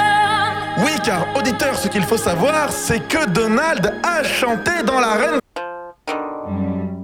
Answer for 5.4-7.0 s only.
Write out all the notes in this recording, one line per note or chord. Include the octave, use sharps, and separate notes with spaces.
F3
B2 D3 D#3
F#2 G3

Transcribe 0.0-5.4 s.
Oui, car auditeur, ce qu'il faut savoir, c'est que Donald a chanté dans La Reine